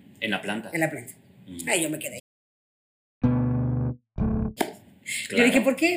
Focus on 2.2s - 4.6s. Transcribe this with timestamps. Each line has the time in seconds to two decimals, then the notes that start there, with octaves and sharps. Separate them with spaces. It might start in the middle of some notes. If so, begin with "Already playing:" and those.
3.24 D2 B2 B3
4.18 D1 B1 A3